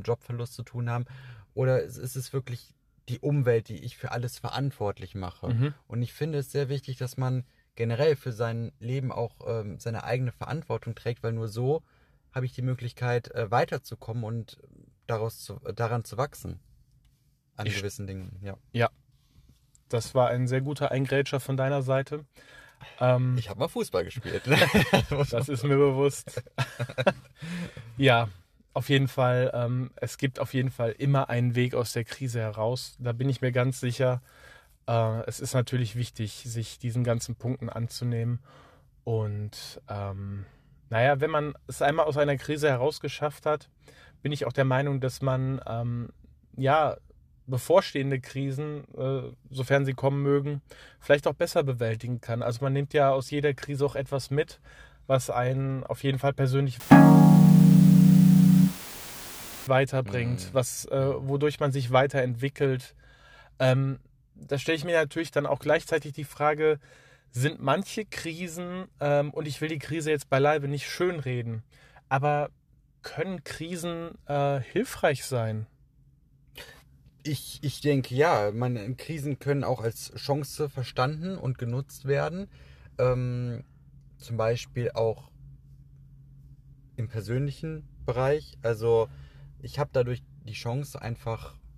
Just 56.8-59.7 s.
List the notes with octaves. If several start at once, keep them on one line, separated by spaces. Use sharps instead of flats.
F#2 D#3 A#3 C#4 G#5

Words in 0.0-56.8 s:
Jobverlust zu tun haben. Oder ist es wirklich die Umwelt, die ich für alles verantwortlich mache? Mhm. Und ich finde es sehr wichtig, dass man generell für sein Leben auch ähm, seine eigene Verantwortung trägt, weil nur so habe ich die Möglichkeit, äh, weiterzukommen und daraus zu, daran zu wachsen. An ich, gewissen Dingen, ja. Ja. Das war ein sehr guter Eingrätscher von deiner Seite. Ähm, ich habe mal Fußball gespielt. das ist mir bewusst. ja, auf jeden Fall. Ähm, es gibt auf jeden Fall immer einen Weg aus der Krise heraus. Da bin ich mir ganz sicher. Äh, es ist natürlich wichtig, sich diesen ganzen Punkten anzunehmen. Und ähm, naja, wenn man es einmal aus einer Krise herausgeschafft hat, bin ich auch der Meinung, dass man ähm, ja bevorstehende Krisen, äh, sofern sie kommen mögen, vielleicht auch besser bewältigen kann. Also man nimmt ja aus jeder Krise auch etwas mit, was einen auf jeden Fall persönlich